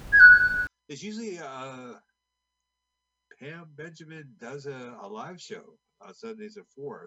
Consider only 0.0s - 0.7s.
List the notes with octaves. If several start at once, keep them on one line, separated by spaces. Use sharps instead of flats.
G#6
F#6